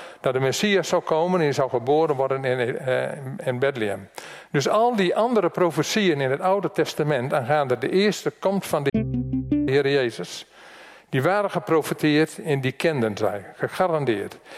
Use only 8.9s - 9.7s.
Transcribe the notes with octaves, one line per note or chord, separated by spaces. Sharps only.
C2 C3 A3
B3
C4
D4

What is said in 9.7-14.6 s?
Heer Jezus, die waren geprofeteerd en die kenden zij, gegarandeerd.